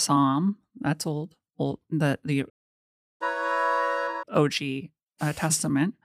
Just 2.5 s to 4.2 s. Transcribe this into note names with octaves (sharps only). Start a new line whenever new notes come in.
E4 B4 C#5 A#5